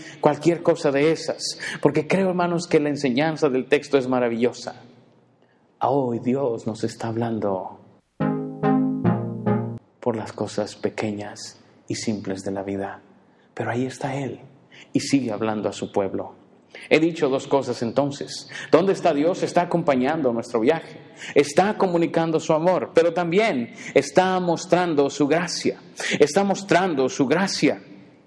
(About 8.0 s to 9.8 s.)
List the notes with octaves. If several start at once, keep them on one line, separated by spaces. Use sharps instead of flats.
D#3 G#3 C4
D#3 G#3 C4
A#2 F3 G#3
A#2 F3 G#3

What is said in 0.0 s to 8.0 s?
cualquier cosa de esas, porque creo, hermanos, que la enseñanza del texto es maravillosa. Hoy Dios nos está hablando